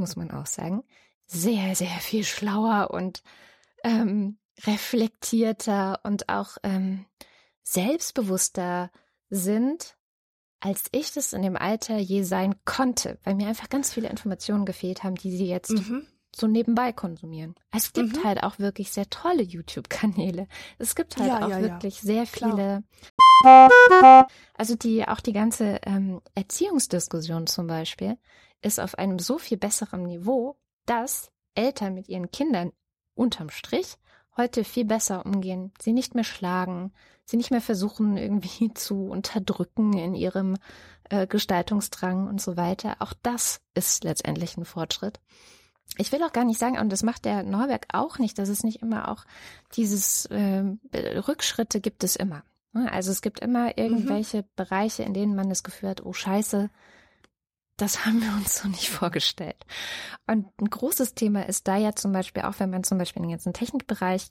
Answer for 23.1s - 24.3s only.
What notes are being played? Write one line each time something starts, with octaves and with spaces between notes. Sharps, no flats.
C6
C4
B4
F#4
C4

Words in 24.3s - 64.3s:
also die, auch die ganze ähm, Erziehungsdiskussion zum Beispiel ist auf einem so viel besseren Niveau, dass Eltern mit ihren Kindern unterm Strich heute viel besser umgehen, sie nicht mehr schlagen, sie nicht mehr versuchen irgendwie zu unterdrücken in ihrem äh, Gestaltungsdrang und so weiter. Auch das ist letztendlich ein Fortschritt. Ich will auch gar nicht sagen, und das macht der Norberg auch nicht, dass es nicht immer auch dieses äh, Rückschritte gibt es immer. Also es gibt immer mhm. irgendwelche mhm. Bereiche, in denen man das Gefühl hat, oh Scheiße, das haben wir uns so nicht vorgestellt. Und ein großes Thema ist da ja zum Beispiel auch, wenn man zum Beispiel in den ganzen Technikbereich